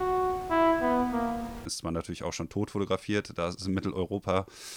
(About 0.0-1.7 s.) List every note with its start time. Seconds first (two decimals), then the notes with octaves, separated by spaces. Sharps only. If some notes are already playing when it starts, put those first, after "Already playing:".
Already playing: F#4
0.50 E4
0.81 B3
1.12 A#3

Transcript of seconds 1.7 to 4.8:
Ist zwar natürlich auch schon tot fotografiert, da es in Mitteleuropa